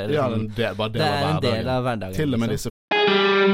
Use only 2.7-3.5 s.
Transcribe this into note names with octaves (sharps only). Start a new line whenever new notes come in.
G#4
G3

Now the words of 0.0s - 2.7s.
Eller Ja, det den del, bare del det av er en del av hverdagen. Til og med liksom.